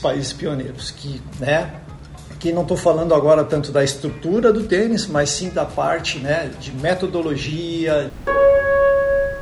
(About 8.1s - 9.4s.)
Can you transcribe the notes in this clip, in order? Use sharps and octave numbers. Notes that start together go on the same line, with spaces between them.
C#5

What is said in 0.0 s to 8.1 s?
países pioneiros que, né, que não estou falando agora tanto da estrutura do tênis, mas sim da parte né, de metodologia,